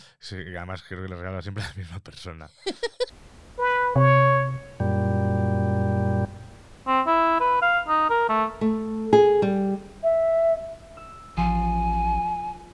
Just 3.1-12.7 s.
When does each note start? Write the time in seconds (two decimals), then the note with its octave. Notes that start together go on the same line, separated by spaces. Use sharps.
3.59 B4
3.96 C3 C#5
4.80 F#2 A#2 G3
6.87 C4
7.07 E4
7.40 B4
7.62 F5
7.88 D#4
8.10 A#4
8.29 A3
8.61 A3
9.13 G#4
9.42 G3
10.04 E5
10.97 E6
11.37 A1 F3 G#5 C6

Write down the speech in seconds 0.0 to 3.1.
Sí, y además creo que le regalaba siempre a la misma persona.